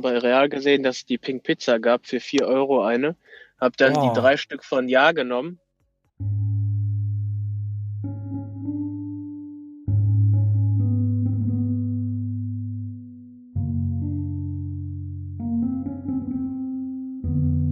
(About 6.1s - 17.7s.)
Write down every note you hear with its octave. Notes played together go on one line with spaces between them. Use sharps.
G#2 C#4
C#4
C#4
D4
G#2 C#4
C#4
B3
C4
B3
A#3
B3
F#2 C#3 A#3
D4
A#3
C4
C#4
C4
B3
C4
F2 D3 B3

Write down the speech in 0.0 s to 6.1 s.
bei Real gesehen, dass es die Pink Pizza gab für 4 Euro eine. Hab dann Oh. die drei Stück von Ja genommen